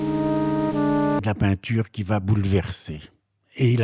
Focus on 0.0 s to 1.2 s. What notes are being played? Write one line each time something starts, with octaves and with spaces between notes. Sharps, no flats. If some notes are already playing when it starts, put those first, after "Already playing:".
Already playing: D3 G#3 D#4
D3 G#3 D4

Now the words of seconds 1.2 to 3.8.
de la peinture qui va bouleverser? Et il